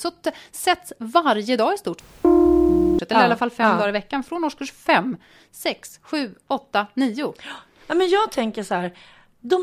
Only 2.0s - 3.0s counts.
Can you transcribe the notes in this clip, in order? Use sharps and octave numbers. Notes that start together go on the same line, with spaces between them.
B1 D#4 F4
B1
F#3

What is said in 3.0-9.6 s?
sett, eller i alla fall fem dagar i veckan, från årskurs fem, sex, sju, åtta, nio. Ja, men jag tänker så här, de